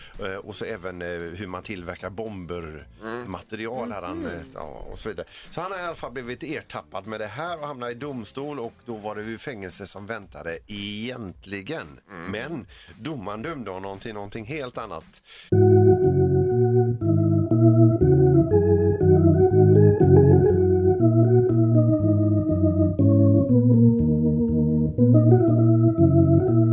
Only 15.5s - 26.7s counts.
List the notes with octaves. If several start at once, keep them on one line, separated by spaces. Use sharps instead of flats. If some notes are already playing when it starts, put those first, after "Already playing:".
G#2 E3 F#4
F#2 C#3 E3
A#2
G#2 D#3 E4
A#2 E4
E2 C#3 E3 F#4
F#4
E4
F#2 E3 G#4
F#2 D#3 F#4
E4
F#4
G#2 D#3 F#4
G#4
F#2 C#3 E3 F#4
G#4
F#4
G#4
F#2 E3 F#4
A#2 E4
F#4
A#2 E4
D#4
G#2 E3
F#2 E3
G#2 E3 C#4
A#2 B3
A#3
E2 D#3
E2 D#3
A#2 B3
D#4
F#4
E4
A#2 D#4
E4
F#2 C#3 E3
F#4
A#2 E4